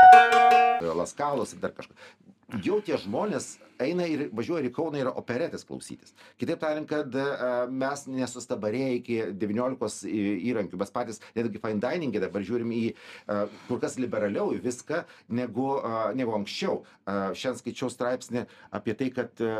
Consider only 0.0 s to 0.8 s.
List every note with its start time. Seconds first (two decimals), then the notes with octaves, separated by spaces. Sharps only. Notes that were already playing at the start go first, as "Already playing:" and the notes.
Already playing: F#5 A#5
0.13 A#3
0.32 A#3
0.51 A#3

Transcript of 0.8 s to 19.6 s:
Laskalos ir dar kažką jau tie žmonės eina ir važiuoja ir į Kauną ir operetės klausytis. Kitaip tariant, kad e, mes nesustabarėję iki 19 į- įrankių, mes patys netgi fine diningė dabar žiūrim į e, kur kas liberaliau į viską negu, e, negu anksčiau. Šiandien skaičiau straipsnį apie tai, kad